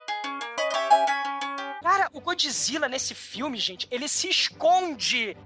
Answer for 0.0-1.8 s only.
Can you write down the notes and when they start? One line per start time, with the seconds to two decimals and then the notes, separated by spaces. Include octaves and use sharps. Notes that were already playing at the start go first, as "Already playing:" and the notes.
Already playing: B4 D#5
0.08 G#4
0.24 C#4
0.41 A#3
0.58 C#4 B4 D#5
0.70 D#5
0.74 G4 C#5 E5
0.90 C#4 E5 G#5
1.07 C#4 G#5 B5
1.25 C#4
1.41 C#4
1.58 G4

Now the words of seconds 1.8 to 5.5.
Cara, o Godzilla nesse filme, gente, ele se esconde.